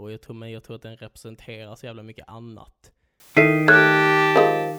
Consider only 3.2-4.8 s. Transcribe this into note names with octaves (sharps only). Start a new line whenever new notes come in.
D#3 E4 A4 E5 B6 C7 D#7
A3 G4 C#5 A5 F6 F#6 G#6
F3 G#3 C#4 A#4 F5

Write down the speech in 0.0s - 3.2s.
Och jag tror, men jag tror att den representerar så jävla mycket annat.